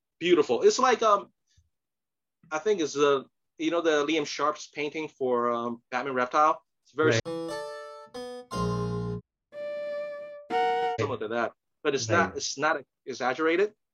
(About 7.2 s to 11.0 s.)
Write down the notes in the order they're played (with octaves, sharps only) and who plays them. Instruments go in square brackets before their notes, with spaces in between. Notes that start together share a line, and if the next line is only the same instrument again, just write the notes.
[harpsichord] E3
A4 D5
B3
A#1 G#3 F5 C6
[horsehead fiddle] D5
A#4 F#5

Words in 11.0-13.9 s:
similar to that, but it's right. not it's not exaggerated.